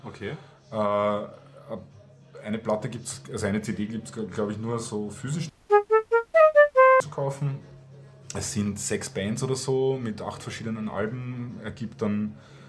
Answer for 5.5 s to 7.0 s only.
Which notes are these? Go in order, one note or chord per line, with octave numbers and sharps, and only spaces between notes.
G#4
A4
A#4
E5
D#5
D5
C5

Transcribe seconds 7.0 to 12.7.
zu kaufen. Es sind sechs Bands oder so mit acht verschiedenen Alben, ergibt dann